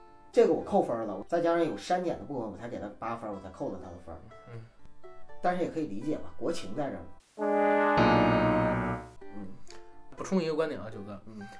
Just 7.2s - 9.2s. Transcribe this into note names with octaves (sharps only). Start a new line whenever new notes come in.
G#3 D4
B1 A#2 D#4 D6